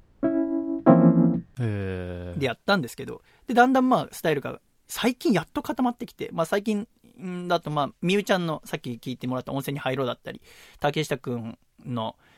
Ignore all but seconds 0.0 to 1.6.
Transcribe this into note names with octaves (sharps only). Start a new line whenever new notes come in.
C#4 E4
E3 F3 A#3 C4 C#4 E4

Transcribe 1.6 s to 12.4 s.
でやったんですけど、で、だんだんまあ、スタイルが、最近やっと固まってきて、まあ最近んだとまあ、みゆちゃんのさっき聞いてもらった温泉に入ろうだったり、竹下くんの、